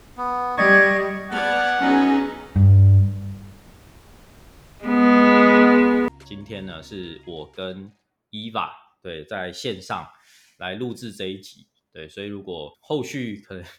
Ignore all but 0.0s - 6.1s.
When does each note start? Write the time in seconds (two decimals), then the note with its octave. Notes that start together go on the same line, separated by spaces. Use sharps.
0.17 B3
0.57 G3 D5 D#5 C#6 G#6
1.31 B3 D5 F#5 A5 F6 G#6
1.81 F#3 B3 C#4 D#4 G#4
2.56 G2
4.84 G#3 B3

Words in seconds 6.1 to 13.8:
今天呢是我跟 Eva 对在线上来录制这一集。对，所以如果后续可能